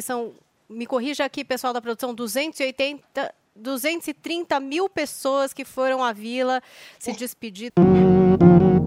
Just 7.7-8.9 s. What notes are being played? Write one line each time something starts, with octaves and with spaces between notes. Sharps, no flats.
F3
F#1 F2 D#3 F#3 A#3
F#1 F2 D#3 F3 A#3
F#3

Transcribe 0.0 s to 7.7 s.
são. Me corrija aqui, pessoal da produção, 280. 230 mil pessoas que foram à vila se despedir